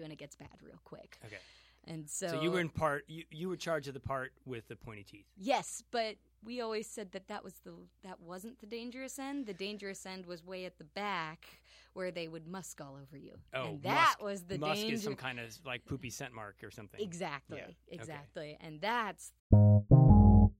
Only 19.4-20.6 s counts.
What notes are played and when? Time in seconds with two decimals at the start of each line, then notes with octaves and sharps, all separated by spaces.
19.52 G#2
19.91 C3 D#3
20.08 G#1 F#2 G#3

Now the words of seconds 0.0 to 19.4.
and it gets bad real quick. Okay, And so, so you were in part. You you were charged of the part with the pointy teeth. Yes, but we always said that that was the that wasn't the dangerous end. The dangerous end was way at the back where they would musk all over you. Oh, and that musk- was the musk danger. is some kind of like poopy scent mark or something. Exactly, Yeah, okay. exactly, and that's